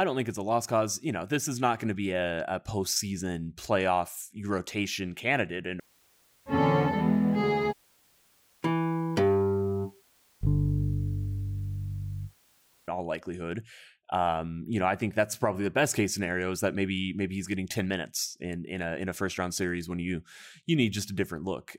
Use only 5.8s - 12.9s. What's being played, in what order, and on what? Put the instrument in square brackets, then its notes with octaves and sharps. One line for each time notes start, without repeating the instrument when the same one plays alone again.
[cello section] E2 A#2 D3 C4 C#4 A4
E3 G3 G#3 B3
D2 G#4
[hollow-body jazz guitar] E3
G2
[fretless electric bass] G1 D3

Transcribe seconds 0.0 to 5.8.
I don't think it's a lost cause. You know, this is not going to be a, a postseason playoff rotation candidate in